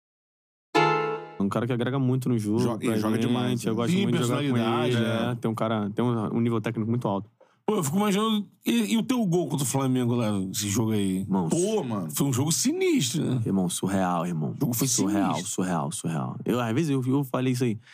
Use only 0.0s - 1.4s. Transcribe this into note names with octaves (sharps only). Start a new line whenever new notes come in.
D#3 A3 F4 G#4 A4 B4